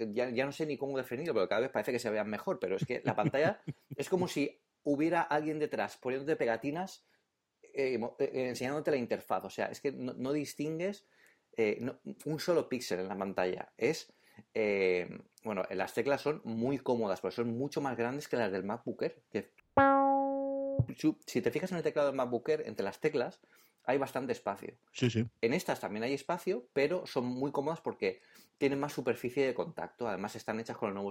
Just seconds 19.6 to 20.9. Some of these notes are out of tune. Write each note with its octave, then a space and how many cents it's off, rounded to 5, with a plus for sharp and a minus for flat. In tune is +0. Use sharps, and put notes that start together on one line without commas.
C#4 -20